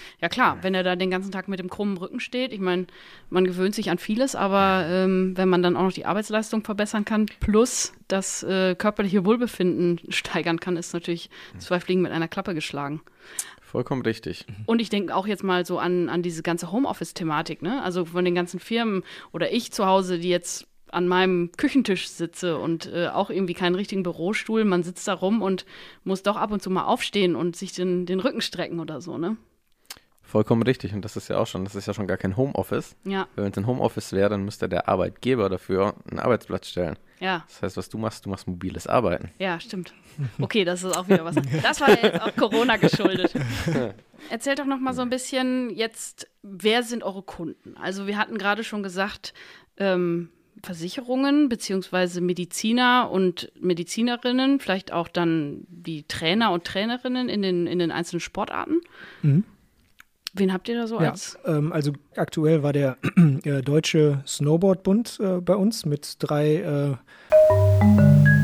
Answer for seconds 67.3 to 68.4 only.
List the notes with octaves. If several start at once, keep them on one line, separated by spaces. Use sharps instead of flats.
D#5
G2
G#3
D3
G#6